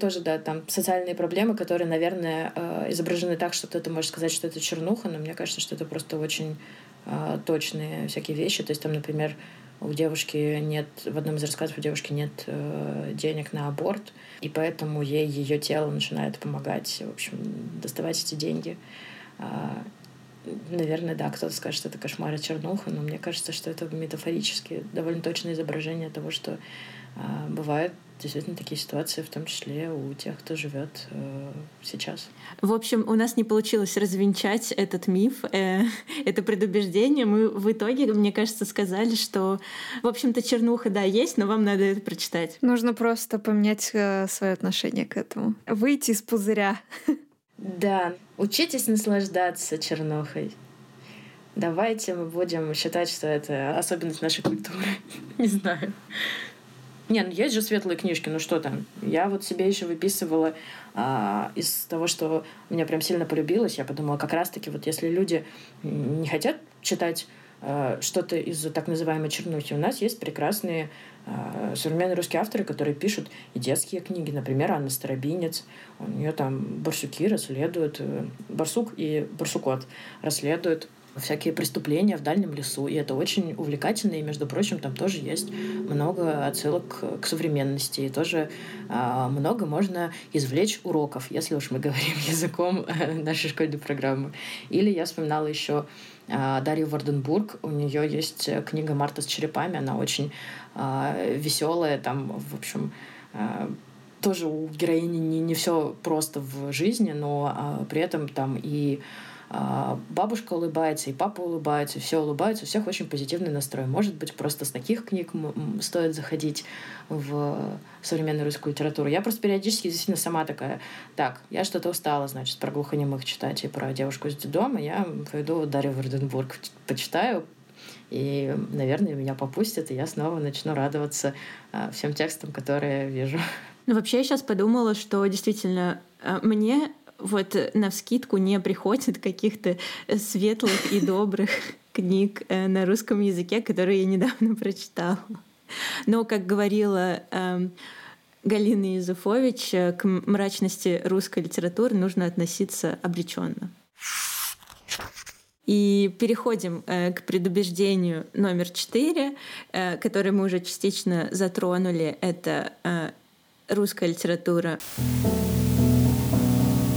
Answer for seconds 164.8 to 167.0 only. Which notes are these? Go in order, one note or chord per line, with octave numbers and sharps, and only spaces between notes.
E1
E2 B2 F#3 A3
E1
E2 B2 F#3 A3
C#2
B2 F#3 C#4
C#2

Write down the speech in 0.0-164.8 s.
тоже, да, там социальные проблемы, которые, наверное, э, изображены так, что кто-то может сказать, что это чернуха, но мне кажется, что это просто очень точные всякие вещи. То есть там, например, у девушки нет, в одном из рассказов у девушки нет э, денег на аборт, и поэтому ей ее тело начинает помогать, в общем, доставать эти деньги. А, наверное, да, кто-то скажет, что это кошмар и чернуха, но мне кажется, что это метафорически довольно точное изображение того, что бывают действительно такие ситуации, в том числе у тех, кто живет э, сейчас. В общем, у нас не получилось развенчать этот миф, э, это предубеждение. Мы в итоге, мне кажется, сказали, что, в общем-то, чернуха, да, есть, но вам надо это прочитать. Нужно просто поменять э, свое отношение к этому. Выйти из пузыря. Да, учитесь наслаждаться чернухой. Давайте мы будем считать, что это особенность нашей культуры. Не знаю. Не, ну есть же светлые книжки, ну что там? Я вот себе еще выписывала а, из того, что меня прям сильно полюбилось. Я подумала, как раз-таки вот если люди не хотят читать а, что-то из так называемой чернухи, у нас есть прекрасные а, современные русские авторы, которые пишут и детские книги. Например, Анна Старобинец. У нее там барсуки расследуют, э, барсук и барсукот расследуют всякие преступления в дальнем лесу. И это очень увлекательно. И, между прочим, там тоже есть много отсылок к современности. И тоже э, много можно извлечь уроков, если уж мы говорим языком э, нашей школьной программы. Или я вспоминала еще э, Дарью Варденбург. У нее есть книга «Марта с черепами». Она очень э, веселая. Там, в общем, э, тоже у героини не, не все просто в жизни, но э, при этом там и а, бабушка улыбается, и папа улыбается, и все улыбаются, у всех очень позитивный настрой. Может быть, просто с таких книг стоит заходить в современную русскую литературу. Я просто периодически действительно сама такая, так, я что-то устала, значит, про глухонемых читать и про девушку из детдома, я пойду Дарью Варденбург почитаю, и, наверное, меня попустят, и я снова начну радоваться а, всем текстам, которые вижу. Ну, вообще, я сейчас подумала, что действительно а, мне вот на вскидку не приходит каких-то светлых и добрых книг э, на русском языке, которые я недавно прочитала. Но, как говорила эм, Галина Юзефович, э, к мрачности русской литературы нужно относиться обреченно. И переходим э, к предубеждению номер четыре, который мы уже частично затронули. Это русская литература